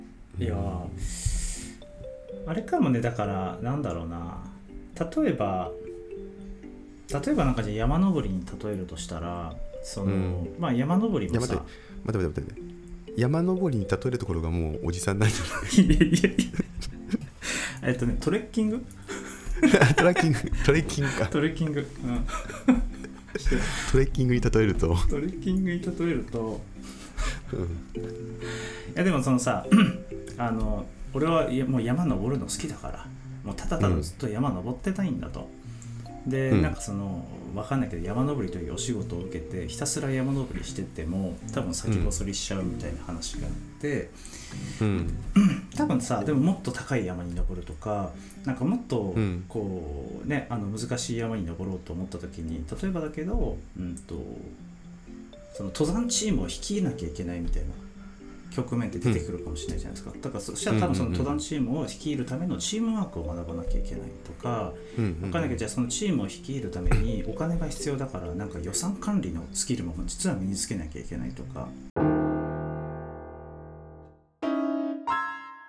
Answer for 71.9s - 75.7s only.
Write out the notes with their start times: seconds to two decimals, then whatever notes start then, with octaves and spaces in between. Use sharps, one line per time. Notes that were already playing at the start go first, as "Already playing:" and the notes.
71.96 D#1 D#3
74.42 C#4 D#4 E4
75.07 A#5 C6 E6 G#6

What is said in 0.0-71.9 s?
いやーあれかもね。だからなんだろうな。例えば例えばなんかじゃあ山登りに例えるとしたらその、うん。まあ山登りもさ待って。待って待って待って。山登りに例えるところがもうおじさんなんじゃない？いやいやいや。えっとねトレッキング？トレッキング？トレッキングか。トレッキング、うん、トレッキングに例えると、トレッキングに例えると。うん。いやでもそのさあの俺はいやもう山登るの好きだからもうただただずっと山登ってたいんだと、で、うん。なんかそのわかんないけど山登りというお仕事を受けてひたすら山登りしてても多分先細りしちゃうみたいな話があって、うん。多分さでももっと高い山に登るとかなんかもっとうん。こう、ねあの難しい山に登ろうと思った時に例えばだけど、うん、とその登山チームを率いなきゃいけないみたいな局面って出てくるかもしれないじゃないですか、だからそしたら多分そのうんうんうん登山チームを率いるためのチームワークを学ばなきゃいけないとか、うんうん分かんないけどじゃあそのチームを率いるためにお金が必要だからなんか予算管理のスキルも実は身につけなきゃいけないとか